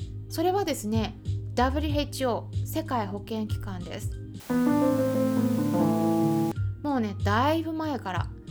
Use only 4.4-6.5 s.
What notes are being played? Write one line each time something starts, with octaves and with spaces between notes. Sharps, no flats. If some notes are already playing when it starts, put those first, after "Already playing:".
E3 B3
A2 D4
C4
A2
C4
A3 C4
A2 B3
A2 D3
F3
E3 A3
E4
D3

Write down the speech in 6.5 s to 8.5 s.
もうねだいぶ前から